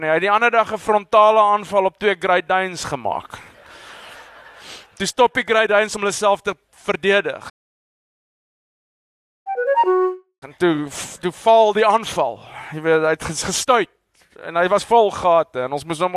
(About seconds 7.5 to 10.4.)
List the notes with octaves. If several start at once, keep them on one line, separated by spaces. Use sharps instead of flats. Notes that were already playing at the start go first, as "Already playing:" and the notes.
G5
B4
C#5
A#5
F#4